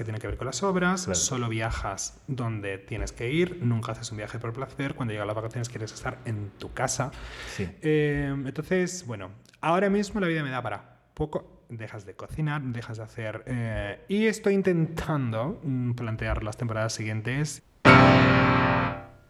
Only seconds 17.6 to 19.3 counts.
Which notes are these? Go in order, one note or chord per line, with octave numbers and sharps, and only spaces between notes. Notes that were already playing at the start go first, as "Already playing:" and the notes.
A#1 G2 C3 E6 F6 C#7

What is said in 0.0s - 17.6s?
que tienen que ver con las obras, Claro. solo viajas donde tienes que ir, nunca haces un viaje por placer, cuando llegan las vacaciones quieres estar en tu casa. Sí. Eh, entonces, bueno, ahora mismo la vida me da para poco. Dejas de cocinar, dejas de hacer. eh, y estoy intentando mm, plantear las temporadas siguientes.